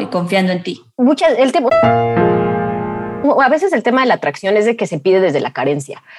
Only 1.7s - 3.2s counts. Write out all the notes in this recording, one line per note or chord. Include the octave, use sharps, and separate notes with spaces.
E5
A#2 F5
F3 G#3